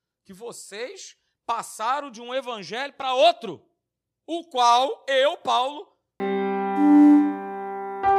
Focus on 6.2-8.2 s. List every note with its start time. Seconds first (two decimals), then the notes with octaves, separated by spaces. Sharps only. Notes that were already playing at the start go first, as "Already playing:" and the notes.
Already playing: G3 C4
6.77 D4
8.03 G4